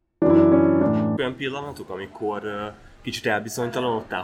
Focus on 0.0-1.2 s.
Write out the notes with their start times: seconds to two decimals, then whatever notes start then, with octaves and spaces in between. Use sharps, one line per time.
0.22 E3 D4
0.25 F#2 E4
0.36 D4
0.52 C#4
0.81 E3 D4
0.86 A2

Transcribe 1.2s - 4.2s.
olyan pillanatok, amikor kicsit elbizonytalanodtál,